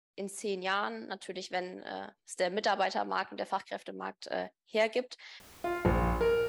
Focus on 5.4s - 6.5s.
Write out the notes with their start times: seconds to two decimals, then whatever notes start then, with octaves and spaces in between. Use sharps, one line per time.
5.64 F4
5.85 A#1
6.21 A#4